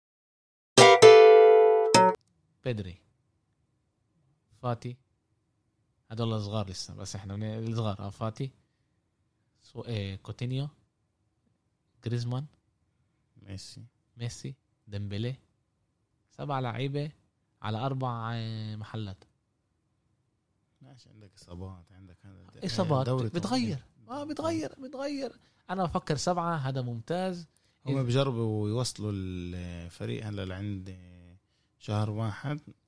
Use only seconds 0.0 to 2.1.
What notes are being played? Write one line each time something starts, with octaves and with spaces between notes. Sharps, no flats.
G4 A#4 B4 D#5 F5 F#5
G4 A4 B4 F5
F#3